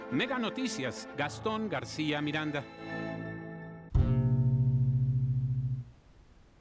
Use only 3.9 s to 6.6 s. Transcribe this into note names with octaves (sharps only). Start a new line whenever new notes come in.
A#1 C3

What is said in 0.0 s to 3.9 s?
Mega Noticias, Gastón García Miranda.